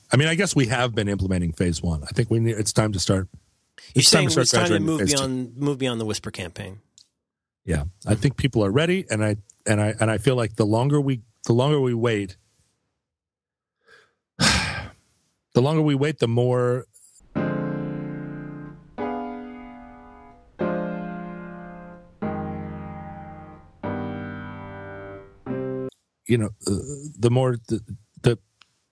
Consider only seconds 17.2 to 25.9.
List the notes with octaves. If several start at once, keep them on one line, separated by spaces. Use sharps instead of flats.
D3 F3 G#3 C4
B3 D4 G#4 B4 F5
F3 G#3 D4 F4 C5
F2 D#3 G#3
G2 D#3 B3
C3 G3 C4